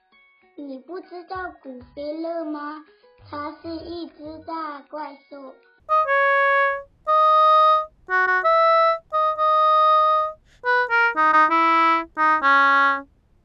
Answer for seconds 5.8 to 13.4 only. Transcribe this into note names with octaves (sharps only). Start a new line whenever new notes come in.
D#5
C#5
D#5
F#4
F#4
E5
D#5
D#5
B4
A#4
D#4
D#4
E4
D#4
C#4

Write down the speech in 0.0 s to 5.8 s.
你不知道古飞乐吗？它是一只大怪兽。